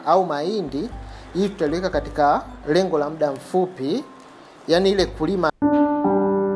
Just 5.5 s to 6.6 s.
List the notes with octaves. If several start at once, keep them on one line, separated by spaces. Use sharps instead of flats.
D4
G3